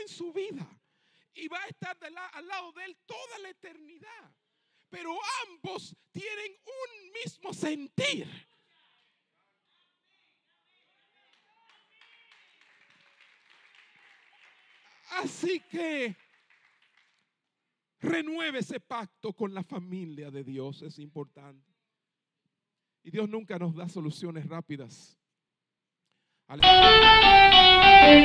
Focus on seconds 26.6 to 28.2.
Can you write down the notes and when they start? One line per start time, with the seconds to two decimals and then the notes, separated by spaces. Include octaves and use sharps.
26.64 F#4
26.84 A4
27.03 A4
27.23 G4
27.53 F#4
27.83 G4
28.02 D4